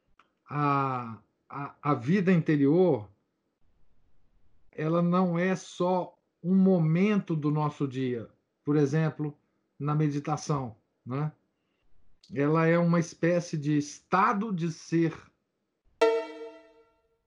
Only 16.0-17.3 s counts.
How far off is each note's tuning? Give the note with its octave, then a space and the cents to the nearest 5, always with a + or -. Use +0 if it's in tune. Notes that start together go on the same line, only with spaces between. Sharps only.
D#4 +0 A#4 -40 E5 +0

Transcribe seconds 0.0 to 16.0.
a, a, a vida interior ela não é só um momento do nosso dia, por exemplo, na meditação, né? Ela é uma espécie de estado de ser